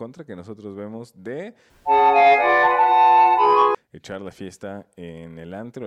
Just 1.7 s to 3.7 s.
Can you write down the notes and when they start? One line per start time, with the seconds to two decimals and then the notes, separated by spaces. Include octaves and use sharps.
1.86 C#4 G#4 C#5 F#5 A5
2.11 F5 G#5
2.35 F4 B4 D5 F#5
2.61 A5
2.69 G#5
2.75 F#5 A5
2.85 F4 B4
3.35 F4 G#4 B4 G#5 B5
3.55 C#6
3.60 G#5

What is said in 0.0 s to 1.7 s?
contra que nosotros vemos de